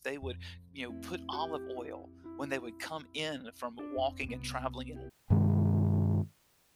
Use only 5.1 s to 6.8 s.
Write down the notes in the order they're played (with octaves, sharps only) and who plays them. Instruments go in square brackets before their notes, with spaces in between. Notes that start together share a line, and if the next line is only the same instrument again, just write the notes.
[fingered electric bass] G2 C3 D#3 G#3